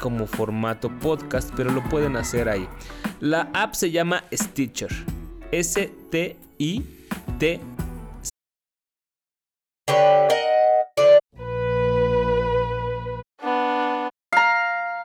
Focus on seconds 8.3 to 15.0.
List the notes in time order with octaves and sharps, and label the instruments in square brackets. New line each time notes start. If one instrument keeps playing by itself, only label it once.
[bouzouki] D3 G4 B4 C#5
A#4 D#5 F#5
D3 F3 D4 D5
[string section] A#1 B4
[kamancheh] B3 D4
[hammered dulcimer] F5 A#5